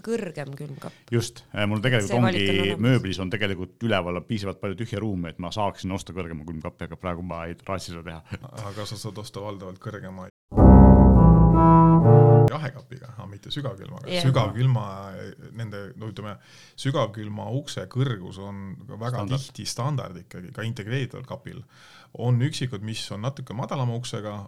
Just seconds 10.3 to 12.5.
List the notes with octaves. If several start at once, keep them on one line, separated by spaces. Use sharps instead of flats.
F#1 C2
A#1 E3
E3 E4
A#2 D3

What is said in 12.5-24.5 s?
jahekapiga, aga mitte sügavkülmaga yeah.. sügavkülma, nende, no ütleme, sügavkülma ukse kõrgus on väga Standard. tihti standard ikkagi, ka integreeritaval kapil. on üksikud, mis on natuke madalama uksega,